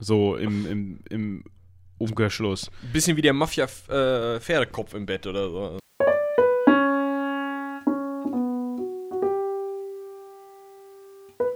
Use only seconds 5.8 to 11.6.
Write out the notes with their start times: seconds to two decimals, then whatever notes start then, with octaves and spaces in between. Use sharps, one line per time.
6.00 C#5
6.07 D5
6.38 B4
6.67 C#4
7.87 C#4
8.25 C#4
8.33 B3
8.78 F#4
9.11 F#4
9.22 G4
11.40 B4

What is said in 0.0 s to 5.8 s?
So im, im, im Umkehrschluss. Bisschen wie der Mafia-Pferdekopf im Bett oder so.